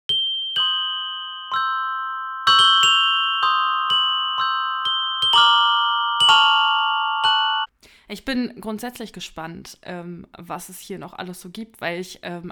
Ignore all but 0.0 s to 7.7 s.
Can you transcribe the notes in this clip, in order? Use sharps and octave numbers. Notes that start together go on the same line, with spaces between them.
G7
C6 D#6 G6 F#7
C6 E6 G6
C#6 E6 G6 F#7
G7
F7
C6 D#6 G6
F#7
C6 E6 G6
G7
G7
A#5 D6 F6 F#7
F#7
A5 C#6 F6 F7
A5 C#6 F#6 F#7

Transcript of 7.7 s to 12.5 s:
Ich bin grundsätzlich gespannt, ähm, was es hier noch alles so gibt, weil ich ähm,